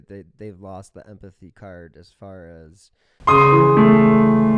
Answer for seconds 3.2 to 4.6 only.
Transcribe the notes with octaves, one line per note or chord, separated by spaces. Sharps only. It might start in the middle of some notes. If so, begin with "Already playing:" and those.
C#3 C6 D#6
E3
A3